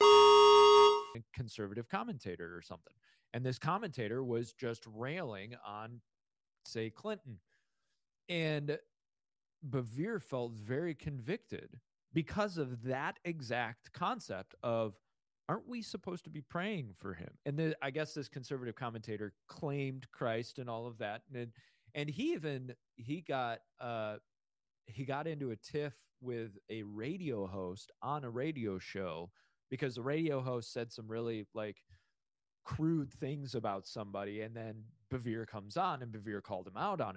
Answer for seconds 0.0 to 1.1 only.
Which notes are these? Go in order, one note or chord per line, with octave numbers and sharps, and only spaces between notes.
G#4 A#5 C#6